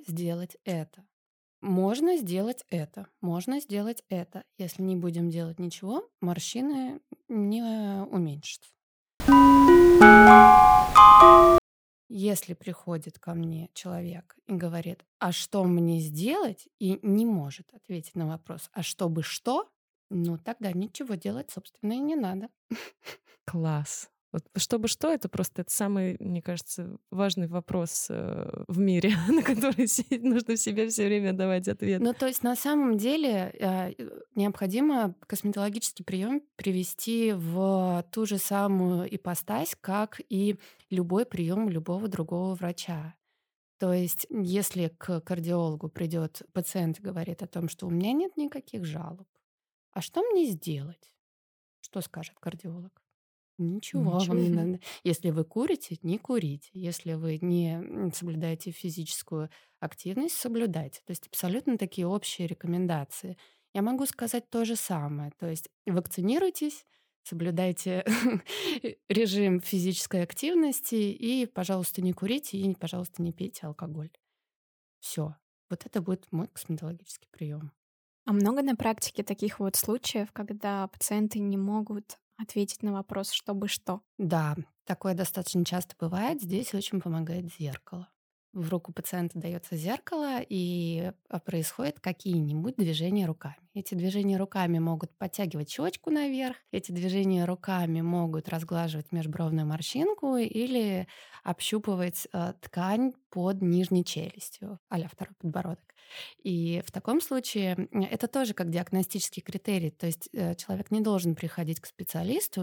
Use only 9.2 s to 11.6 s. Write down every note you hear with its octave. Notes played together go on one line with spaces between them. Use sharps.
C#4 B5
F4
A3 G#4 G#5 E6 F#6 C#7
F#5 G#5 C6 D6
G#5 C6 D6 D#6
F4 E5 D6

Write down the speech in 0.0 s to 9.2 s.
сделать это. Можно сделать это, можно сделать это. Если не будем делать ничего, морщины не уменьшатся.